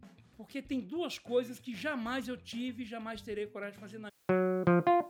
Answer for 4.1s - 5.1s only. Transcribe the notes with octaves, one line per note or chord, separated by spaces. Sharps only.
F#3
F3
F4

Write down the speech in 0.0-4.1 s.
porque tem duas coisas que jamais eu tive e jamais terei coragem de fazer na